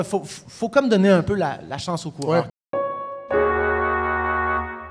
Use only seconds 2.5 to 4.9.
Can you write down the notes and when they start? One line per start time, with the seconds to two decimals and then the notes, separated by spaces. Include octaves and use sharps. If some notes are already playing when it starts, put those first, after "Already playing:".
2.73 C#5
3.31 D#2 F#4 G#4 C#5